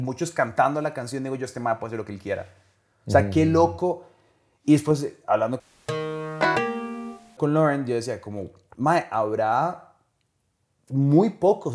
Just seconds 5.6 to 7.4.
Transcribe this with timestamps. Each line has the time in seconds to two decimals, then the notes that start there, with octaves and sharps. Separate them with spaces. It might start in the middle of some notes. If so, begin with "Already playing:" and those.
5.89 D#3
6.41 D4 E4 F#4
6.56 A#3 G4